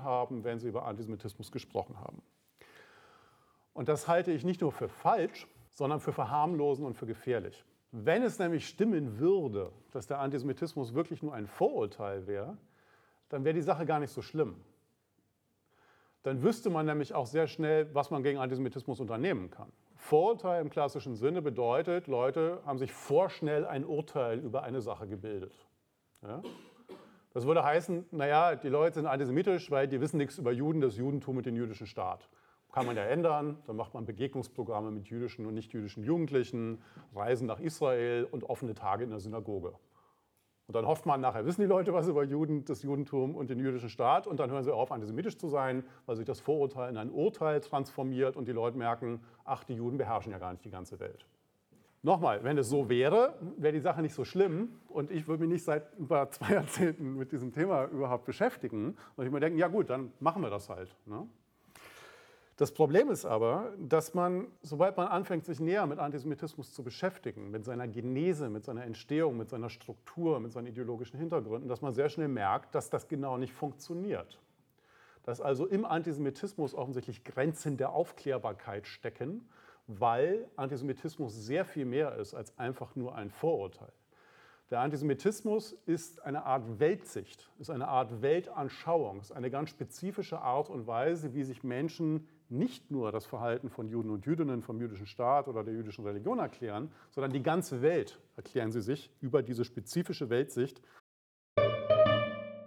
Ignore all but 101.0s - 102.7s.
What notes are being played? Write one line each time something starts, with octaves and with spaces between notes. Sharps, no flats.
D5
D#5
D5